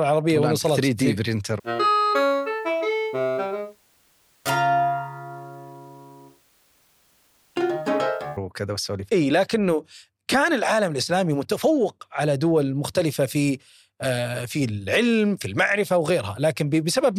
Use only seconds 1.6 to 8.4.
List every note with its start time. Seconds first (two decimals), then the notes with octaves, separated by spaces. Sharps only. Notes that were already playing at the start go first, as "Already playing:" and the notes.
1.66 A#2
1.79 G#4
2.14 C#4
2.46 A4
2.65 E4
2.82 A4
3.14 C3
3.38 G3
3.52 G#3
4.46 C#3 F4 F5 A#5
7.57 F4 F#4
7.69 D#3
7.86 G#3 A3 C#4 D#4
8.00 A4 A#4 C5 D#5 E5 G#5
8.21 D2